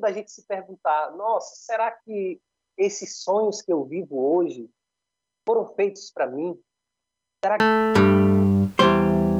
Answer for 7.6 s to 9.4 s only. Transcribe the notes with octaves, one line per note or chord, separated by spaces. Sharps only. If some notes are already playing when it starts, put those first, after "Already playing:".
Already playing: A3
G2 G3
E2 E3 G3 C5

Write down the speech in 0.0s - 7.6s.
da gente se perguntar: nossa, será que esses sonhos que eu vivo hoje foram feitos para mim? Será